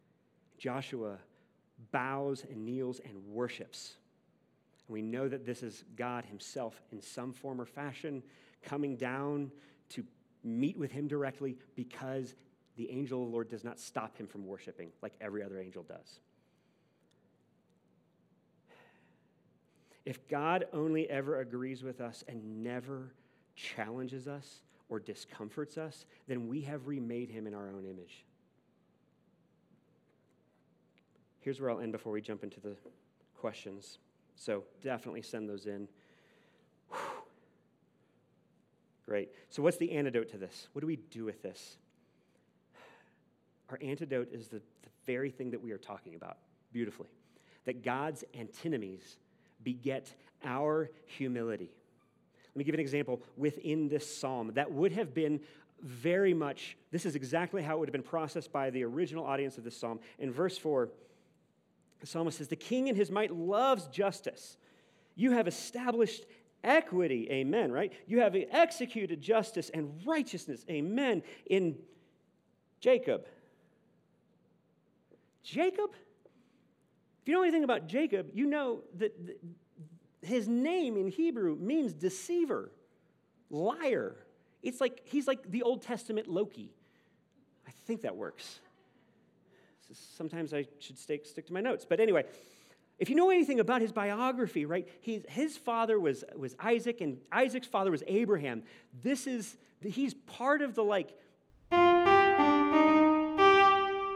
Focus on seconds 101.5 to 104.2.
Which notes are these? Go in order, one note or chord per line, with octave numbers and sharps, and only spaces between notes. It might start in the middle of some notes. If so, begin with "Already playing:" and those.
F4
G4
D4
D#4
G4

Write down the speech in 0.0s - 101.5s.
Joshua bows and kneels and worships. And we know that this is God Himself in some form or fashion coming down to meet with Him directly because the angel of the Lord does not stop him from worshiping like every other angel does. If God only ever agrees with us and never challenges us or discomforts us, then we have remade him in our own image. Here's where I'll end before we jump into the questions. So definitely send those in. Whew. Great. So, what's the antidote to this? What do we do with this? Our antidote is the, the very thing that we are talking about beautifully that God's antinomies beget our humility. Let me give an example within this psalm that would have been very much, this is exactly how it would have been processed by the original audience of this psalm. In verse 4, the psalmist says, The king in his might loves justice. You have established equity, amen, right? You have executed justice and righteousness, amen, in Jacob. Jacob? If you know anything about Jacob, you know that his name in Hebrew means deceiver, liar. It's like he's like the Old Testament Loki. I think that works. Sometimes I should stick, stick to my notes. But anyway, if you know anything about his biography, right, he's, his father was, was Isaac, and Isaac's father was Abraham. This is, he's part of the like